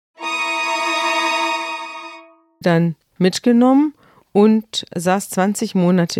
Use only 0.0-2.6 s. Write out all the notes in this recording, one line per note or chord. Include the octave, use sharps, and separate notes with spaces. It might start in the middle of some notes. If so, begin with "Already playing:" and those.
E4 A#5 C#6 D#6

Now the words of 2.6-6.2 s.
dann mitgenommen und saß 20 Monate